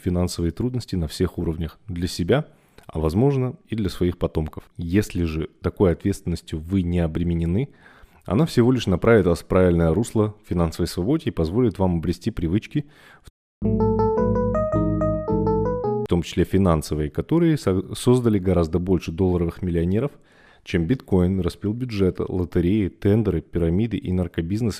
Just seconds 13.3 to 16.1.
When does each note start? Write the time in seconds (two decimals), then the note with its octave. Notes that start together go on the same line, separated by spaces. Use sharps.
13.62 A1 G#2 F#3 A3
13.80 A4
13.99 A4
14.17 A1 G#2 F#3 A3 B4
14.35 B4
14.55 D#5
14.72 A1 G#2 E3 G#3 D#4 D#5
15.01 D#5
15.28 A1 G#2 E3 G#3 D#4 A4
15.47 A4
15.65 B4
15.84 B2 A3 G#4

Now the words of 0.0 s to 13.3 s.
финансовые трудности на всех уровнях для себя, а возможно и для своих потомков. Если же такой ответственностью вы не обременены, Она всего лишь направит вас в правильное русло финансовой свободе и позволит вам обрести привычки, в